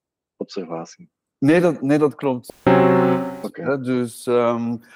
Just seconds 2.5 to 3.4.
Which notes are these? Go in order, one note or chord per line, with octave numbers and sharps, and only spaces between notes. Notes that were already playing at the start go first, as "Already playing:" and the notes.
C3 F#3 C4 C#4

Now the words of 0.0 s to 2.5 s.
observatie? Nee, dat, nee, dat klopt.